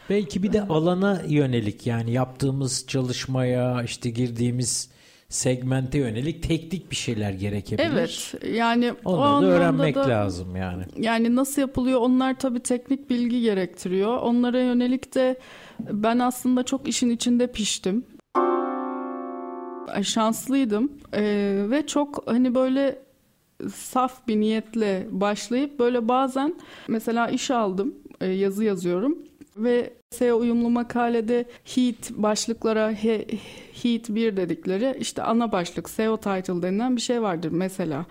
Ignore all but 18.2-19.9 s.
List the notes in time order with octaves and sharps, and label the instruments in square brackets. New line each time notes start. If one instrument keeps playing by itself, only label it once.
[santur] C4 D4 F4 F#4